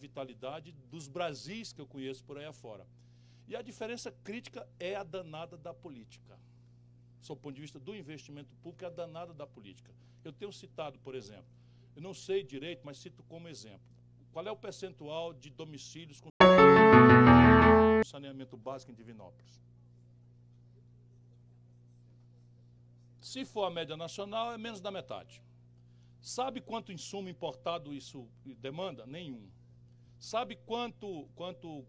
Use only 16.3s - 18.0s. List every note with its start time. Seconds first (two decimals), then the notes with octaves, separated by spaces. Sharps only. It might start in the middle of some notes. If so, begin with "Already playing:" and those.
16.40 F#3 C#5
16.58 C#3 A4
16.76 A3
16.92 B2
17.09 B2
17.27 E2
17.44 A3
17.62 A3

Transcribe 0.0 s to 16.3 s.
vitalidade dos Brasis que eu conheço por aí afora. E a diferença crítica é a danada da política. Sob o ponto de vista do investimento público, é a danada da política. Eu tenho citado, por exemplo, eu não sei direito, mas cito como exemplo. Qual é o percentual de domicílios com